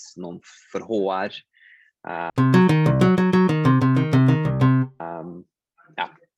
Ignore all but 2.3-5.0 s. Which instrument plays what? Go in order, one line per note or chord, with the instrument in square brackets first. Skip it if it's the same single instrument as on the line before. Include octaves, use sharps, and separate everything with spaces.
[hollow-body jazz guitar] C3
F#3
D#3
C2
F#3
F#3
F#3
D#3
C3
C3
D#3
C3
D#3
C2
C3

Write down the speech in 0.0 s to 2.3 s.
noen for HR.